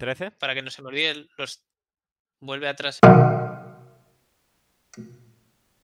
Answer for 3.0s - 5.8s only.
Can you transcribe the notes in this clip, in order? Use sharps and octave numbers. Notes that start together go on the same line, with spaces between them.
B1 D#3